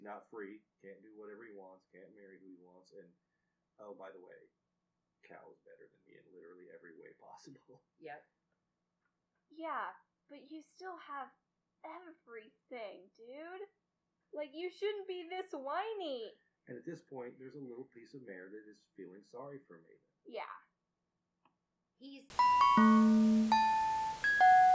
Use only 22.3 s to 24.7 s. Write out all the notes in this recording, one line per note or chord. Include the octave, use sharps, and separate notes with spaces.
B5
C#6
A3
A5
G#6
F#5